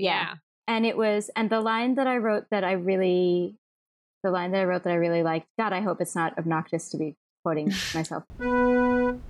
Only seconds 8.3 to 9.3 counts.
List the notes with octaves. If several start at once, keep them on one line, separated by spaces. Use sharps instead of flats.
B3 B4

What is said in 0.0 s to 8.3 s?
yeah. And it was, and the line that I wrote that I really, the line that I wrote that I really liked. God, I hope it's not obnoxious to be quoting myself.